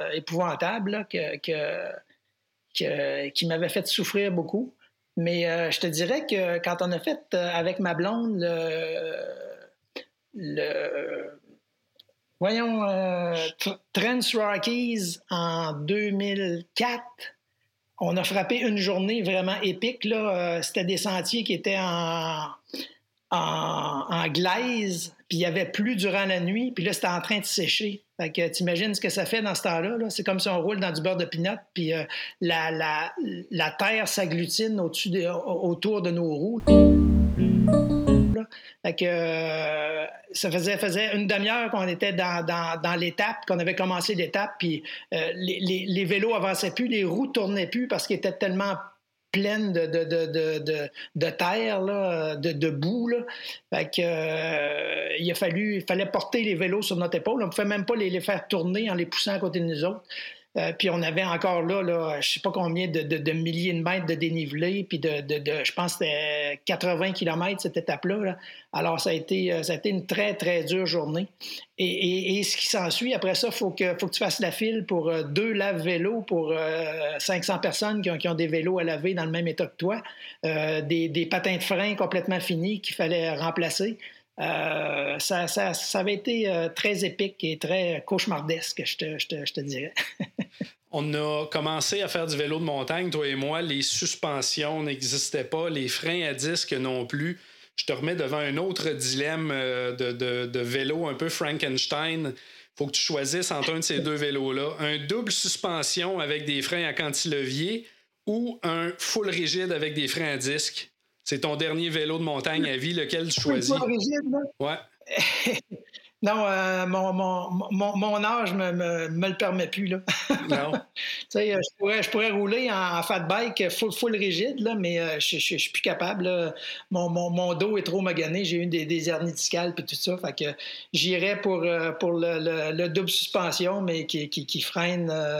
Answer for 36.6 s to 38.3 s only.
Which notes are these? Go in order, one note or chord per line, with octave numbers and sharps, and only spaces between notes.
D2 D3 G3 A#3 D4 D5
B2 F#3 A3
D#5
D4 D5
D4 D5
C2 B2 G#3 C#4 C#5